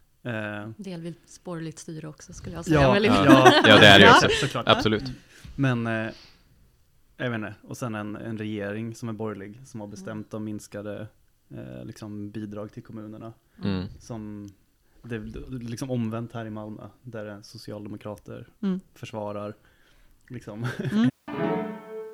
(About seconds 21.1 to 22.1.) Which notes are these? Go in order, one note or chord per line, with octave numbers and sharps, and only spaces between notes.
D4
C#3
E3
F#3
A3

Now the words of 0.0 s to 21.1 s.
Eh, Delvis borgerligt styre också skulle jag säga. ja, ja, Ja, det är det också. Såklart. Absolut. Men, eh, jag vet inte, och sen en, en regering som är borgerlig som har bestämt om minskade eh, liksom bidrag till kommunerna. Mm. Som det är liksom omvänt här i Malmö, där socialdemokrater Mm. försvarar, liksom, Mm.